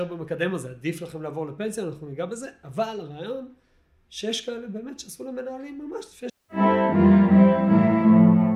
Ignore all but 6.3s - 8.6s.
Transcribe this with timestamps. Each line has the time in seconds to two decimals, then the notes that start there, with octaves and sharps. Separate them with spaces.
6.52 G3 C4 E4 A4
6.90 F2 E3 G3 A#3 F4
7.26 G3 C4 E4
7.64 A2 E3 A#3 E4
8.01 A2 F3 A3